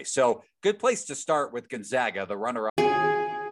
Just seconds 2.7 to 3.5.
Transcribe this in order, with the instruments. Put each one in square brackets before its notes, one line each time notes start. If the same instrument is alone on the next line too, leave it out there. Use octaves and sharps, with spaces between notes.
[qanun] G#4